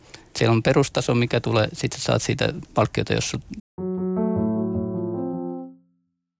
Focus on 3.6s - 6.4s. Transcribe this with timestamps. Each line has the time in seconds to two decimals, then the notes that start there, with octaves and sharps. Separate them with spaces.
3.78 F#3
3.97 F#3
4.16 A3
4.36 A2
4.55 F#3
4.75 A2
4.94 F3
5.14 C4
5.33 F3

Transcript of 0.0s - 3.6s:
Siellä on perustaso, mikä tulee, sitten saat siitä palkkiota, jos